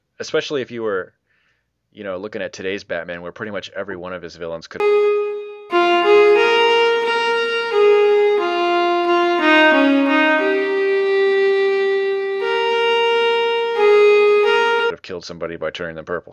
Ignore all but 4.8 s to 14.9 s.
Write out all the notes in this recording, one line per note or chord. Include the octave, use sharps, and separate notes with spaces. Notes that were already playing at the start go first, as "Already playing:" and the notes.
Already playing: G#4
F4
G#4
A#4
A#4
G#4
F4
F4
D#4
C#4
D#4
G4
A#4
G#4
A#4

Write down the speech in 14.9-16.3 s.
have killed somebody by turning them purple.